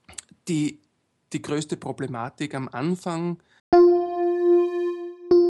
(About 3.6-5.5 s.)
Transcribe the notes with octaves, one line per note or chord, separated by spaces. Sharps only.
F4
F4